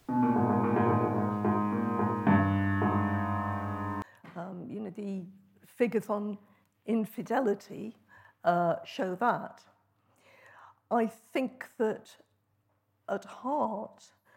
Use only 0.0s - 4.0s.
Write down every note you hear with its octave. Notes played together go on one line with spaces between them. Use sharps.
B2
A#2
G#2
G#2
A#2
G#2
G#2
G#2
G#2
G#2
A#2
G#2
G2
G#2